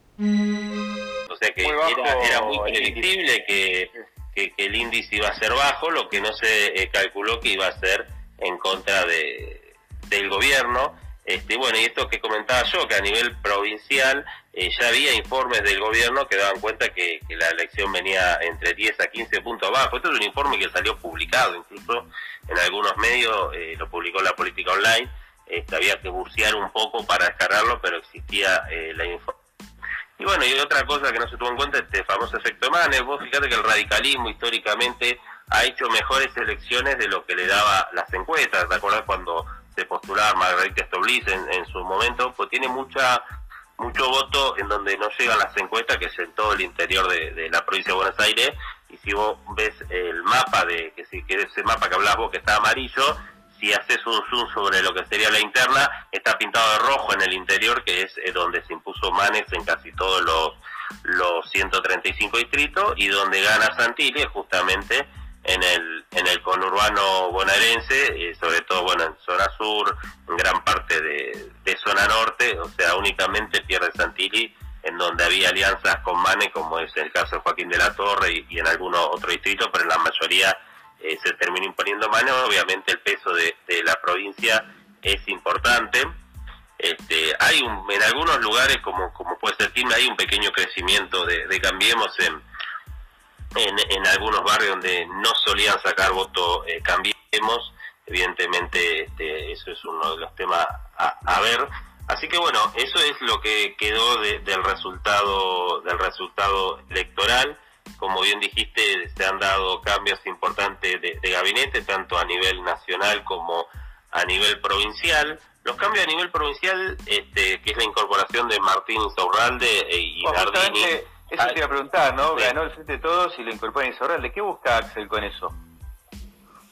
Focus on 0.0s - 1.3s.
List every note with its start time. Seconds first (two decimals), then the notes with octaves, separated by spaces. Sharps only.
0.17 G#3 B6
0.68 C5 D#6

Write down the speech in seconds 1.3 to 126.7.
o sea que era, muy predictible que, que, el índice iba a ser bajo, lo que no se eh, calculó que iba a ser en contra de, del gobierno. Este, bueno, y esto que comentaba yo, que a nivel provincial eh, ya había informes del gobierno que daban cuenta que, la elección venía entre 10 a 15 puntos abajo. Esto es un informe que salió publicado incluso en algunos medios, eh, lo publicó la política online. Este, había que burcear un poco para descargarlo, pero existía eh, la información. Y bueno, y otra cosa que no se tuvo en cuenta, este famoso efecto Manes. Vos fíjate que el radicalismo históricamente ha hecho mejores elecciones de lo que le daba las encuestas. ¿Te acuerdas cuando se postulaba Margarita Stoblis en, su momento? Pues tiene mucha mucho voto en donde no llegan las encuestas, que es en todo el interior de, la provincia de Buenos Aires. Y si vos ves el mapa de que si que ese mapa que hablabas vos que está amarillo, si haces un zoom sobre lo que sería la interna, está pintado de rojo en el interior, que es eh, donde se impuso Manes en casi todos los, los 135 distritos, y donde gana Santilli justamente en el, en el conurbano bonaerense, sobre todo bueno en zona sur, en gran parte de, zona norte, o sea, únicamente pierde Santilli, en donde había alianzas con Mane, como es el caso de Joaquín de la Torre y, en algunos otros distritos, pero en la mayoría eh, se terminó imponiendo Mane, obviamente el peso de, la provincia es importante. Este, hay un, en algunos lugares, como, como puede ser Quilmes, hay un pequeño crecimiento de, de Cambiemos en, en, algunos barrios donde no solían sacar voto, eh, cambiemos. Evidentemente, este, eso es uno de los temas a, ver. Así que bueno, eso es lo que quedó del resultado del resultado electoral. Como bien dijiste, se han dado cambios importantes de, gabinete, tanto a nivel nacional como a nivel provincial. Los cambios a nivel provincial, este, que es la incorporación de Martín Saurralde y Nardini. Eso te iba a preguntar, ¿no? Ganó el Frente de Todos y lo incorpora Insaurralde. ¿Qué busca Axel con eso?